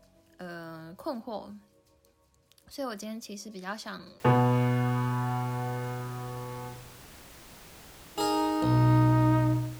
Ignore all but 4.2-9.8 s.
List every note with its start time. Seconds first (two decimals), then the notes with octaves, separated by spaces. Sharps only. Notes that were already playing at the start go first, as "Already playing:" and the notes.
4.24 B2 B3
8.18 D#4 G#4 A#4
8.62 B1